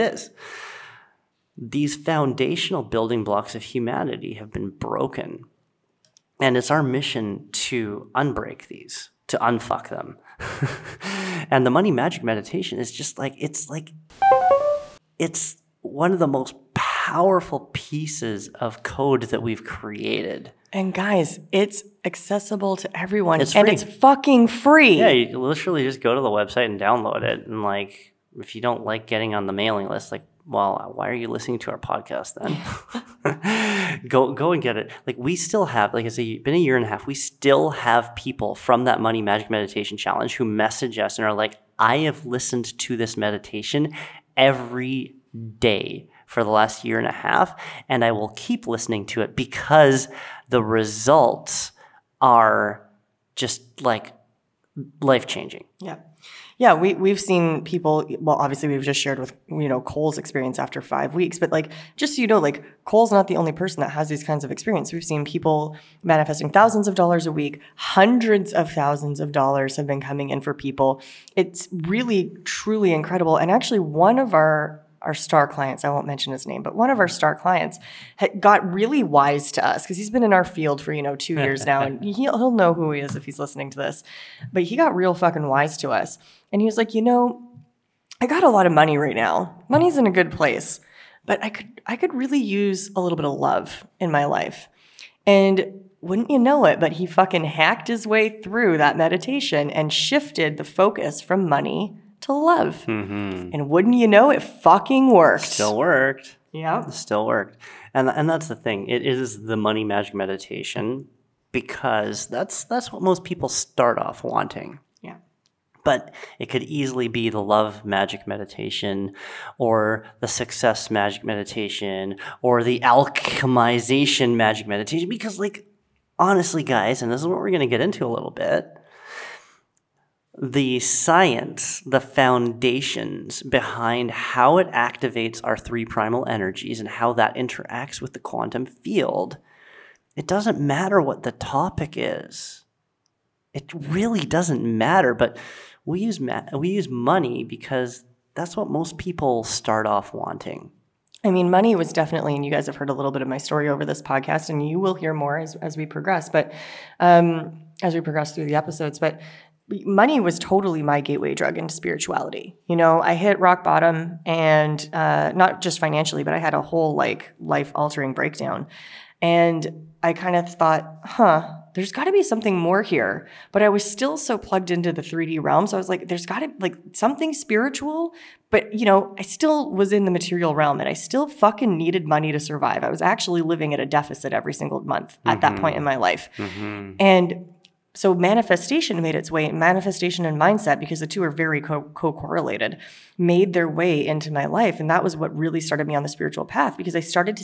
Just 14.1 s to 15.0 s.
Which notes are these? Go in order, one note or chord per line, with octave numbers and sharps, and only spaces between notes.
G5
C5
F#5
C#5
D5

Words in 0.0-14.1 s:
is these foundational building blocks of humanity have been broken and it's our mission to unbreak these, to unfuck them. and the money magic meditation is just like, it's like,